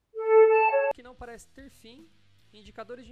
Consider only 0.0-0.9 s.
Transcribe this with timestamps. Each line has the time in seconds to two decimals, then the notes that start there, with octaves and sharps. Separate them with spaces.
0.14 A4
0.49 A5
0.70 C#5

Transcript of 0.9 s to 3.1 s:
que não parecem ter fim. Indicadores de